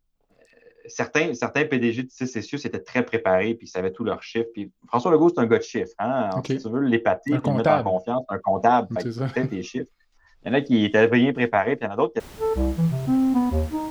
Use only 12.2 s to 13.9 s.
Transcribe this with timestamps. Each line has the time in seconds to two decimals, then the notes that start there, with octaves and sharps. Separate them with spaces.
12.40 A4
12.55 C2
12.78 E3
12.91 C3
13.07 C4
13.34 B3
13.51 D#2
13.71 D#4